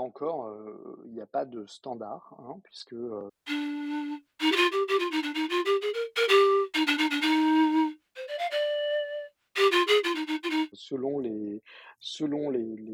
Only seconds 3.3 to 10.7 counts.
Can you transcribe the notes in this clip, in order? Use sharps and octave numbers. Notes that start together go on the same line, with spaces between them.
D4
D#4
G4
F4
G4
G4
F4
D#4
D4
D#4
F4
G4
G#4
A#4
A#4
G4
D#4
D4
D#4
D4
D#4
C5
D5
F5
D5
G4
F4
G#4
F4
D#4
D#4
F4
D#4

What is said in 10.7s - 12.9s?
selon, les, selon les,